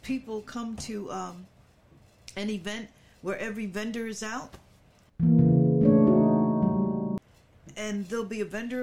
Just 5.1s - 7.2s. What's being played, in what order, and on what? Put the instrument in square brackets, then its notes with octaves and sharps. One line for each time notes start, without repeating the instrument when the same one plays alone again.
[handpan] E3 A#3
C#3
A3 D4 C#5
D#4 F#4
G3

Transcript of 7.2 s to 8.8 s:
and there'll be a vendor